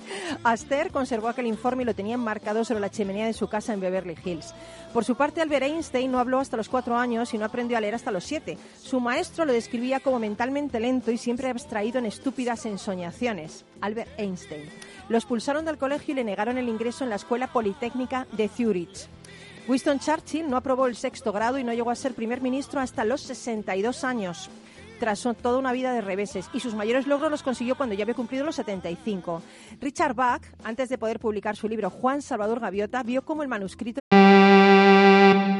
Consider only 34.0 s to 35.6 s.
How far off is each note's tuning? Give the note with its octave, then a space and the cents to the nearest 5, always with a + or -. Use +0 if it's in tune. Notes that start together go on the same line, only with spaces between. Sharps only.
G3 +0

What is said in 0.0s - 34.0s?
Astaire conservó aquel informe y lo tenía enmarcado sobre la chimenea de su casa en Beverly Hills. Por su parte, Albert Einstein no habló hasta los cuatro años y no aprendió a leer hasta los siete. Su maestro lo describía como mentalmente lento y siempre abstraído en estúpidas ensoñaciones. Albert Einstein. Lo expulsaron del colegio y le negaron el ingreso en la Escuela Politécnica de Zurich. Winston Churchill no aprobó el sexto grado y no llegó a ser primer ministro hasta los 62 años, tras toda una vida de reveses, y sus mayores logros los consiguió cuando ya había cumplido los 75. Richard Bach, antes de poder publicar su libro Juan Salvador Gaviota, vio cómo el manuscrito